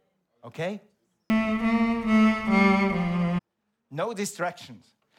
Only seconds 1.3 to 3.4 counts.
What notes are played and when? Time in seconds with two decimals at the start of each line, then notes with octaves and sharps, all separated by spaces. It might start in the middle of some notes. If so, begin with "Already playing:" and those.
Already playing: A3
1.64 A#3
2.07 A3
2.50 G3
2.94 F3